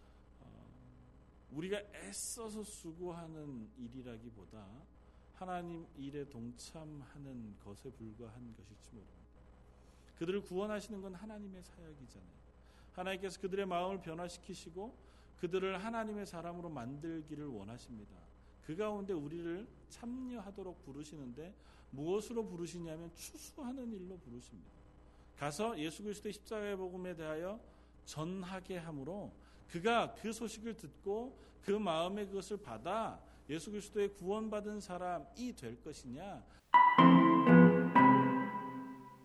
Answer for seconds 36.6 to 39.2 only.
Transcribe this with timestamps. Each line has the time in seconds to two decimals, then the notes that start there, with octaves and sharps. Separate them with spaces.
36.74 B5
36.98 F2 D3 A3 C4 E4 C6
37.47 G#2 F3 G#3 B3
37.95 C3 G#3 C4 B5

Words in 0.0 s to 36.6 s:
어, 우리가 애써서 수고하는 일이라기보다 하나님 일에 동참하는 것에 불과한 것일지 모릅니다. 그들을 구원하시는 건 하나님의 사역이잖아요. 하나님께서 그들의 마음을 변화시키시고 그들을 하나님의 사람으로 만들기를 원하십니다. 그 가운데 우리를 참여하도록 부르시는데 무엇으로 부르시냐면 추수하는 일로 부르십니다. 가서 예수 그리스도의 십자가의 복음에 대하여 전하게 함으로 그가 그 소식을 듣고 그 마음에 그것을 받아 예수 그리스도의 구원받은 사람이 될 것이냐